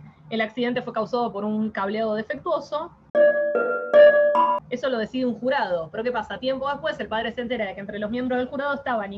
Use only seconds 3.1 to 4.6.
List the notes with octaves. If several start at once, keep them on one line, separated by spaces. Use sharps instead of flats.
D5
B4
D5
B5